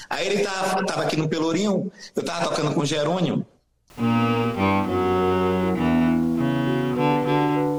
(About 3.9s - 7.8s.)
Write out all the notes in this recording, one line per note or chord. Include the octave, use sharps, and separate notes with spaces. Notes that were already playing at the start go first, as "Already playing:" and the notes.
A#2 A#3 D4
B3
A#4
G4
G2 G3 E4
B3
F#2 F#3 C#5
G4
A#4
G4
A#4
E4
E2 E3 D4
B3
E4
B3
C#3 E4
B3
F#4
B3
D3 B4
G4
D3 F#4
D4
B4